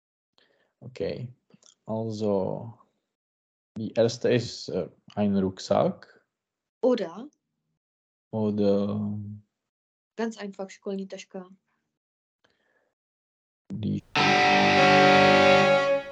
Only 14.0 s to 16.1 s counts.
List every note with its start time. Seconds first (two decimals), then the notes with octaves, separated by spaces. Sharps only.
14.17 D3 G3
14.77 C#4